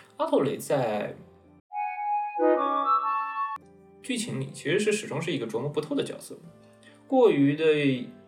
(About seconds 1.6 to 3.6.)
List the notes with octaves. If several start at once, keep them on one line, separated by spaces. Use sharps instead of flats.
F#5 G#5
G#5
D#4 F4 B4
C#4 C#6 D6
E6
A5 C#6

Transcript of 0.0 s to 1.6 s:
阿托雷在